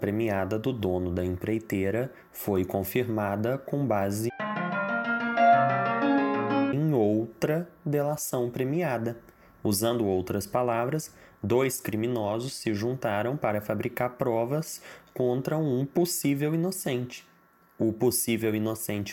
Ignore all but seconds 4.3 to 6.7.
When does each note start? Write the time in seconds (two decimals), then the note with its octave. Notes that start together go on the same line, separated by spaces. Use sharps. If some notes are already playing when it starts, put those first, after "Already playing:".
Already playing: G5
4.39 G#3
4.56 F3
4.72 G3
4.88 A#3
5.04 A#3
5.20 A#3
5.37 A#3 C#5 F5
5.52 C3
5.69 G3
5.85 A#3
6.02 C#4
6.18 G#3
6.34 A#2
6.50 C#4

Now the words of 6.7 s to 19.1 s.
em outra delação premiada. Usando outras palavras, dois criminosos se juntaram para fabricar provas contra um possível inocente. O possível inocente